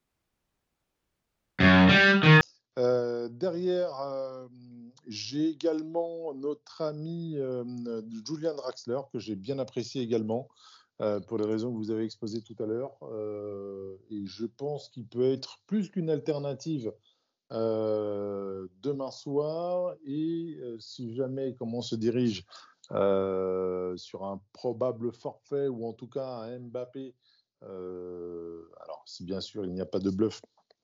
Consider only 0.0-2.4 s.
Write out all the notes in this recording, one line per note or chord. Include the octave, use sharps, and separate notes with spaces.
F#2
G3
D#3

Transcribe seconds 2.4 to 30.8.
Euh, derrière, j'ai également notre ami Julian Draxler, que j'ai bien apprécié également, pour les raisons que vous avez exposées tout à l'heure. et je pense qu'il peut être plus qu'une alternative demain soir. Et si jamais, comment on se dirige euh, sur un probable forfait ou en tout cas un Mbappé. Euh, alors, si bien sûr il n'y a pas de bluff,